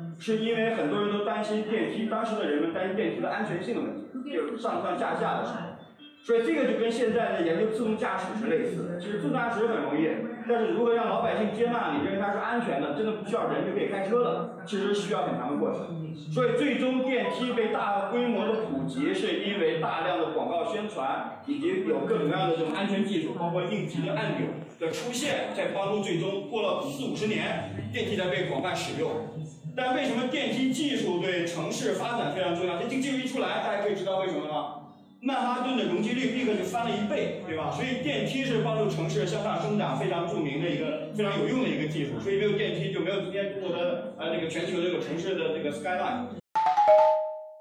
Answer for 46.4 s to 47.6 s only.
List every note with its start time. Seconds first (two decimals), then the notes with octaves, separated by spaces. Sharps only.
46.55 A5
46.66 F#5
46.77 G#5
46.88 D#5
46.98 A5